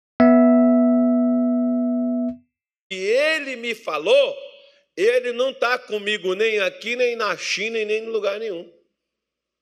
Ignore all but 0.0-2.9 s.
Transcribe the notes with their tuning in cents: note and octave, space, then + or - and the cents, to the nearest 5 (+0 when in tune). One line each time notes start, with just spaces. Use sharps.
B3 -10 E5 -5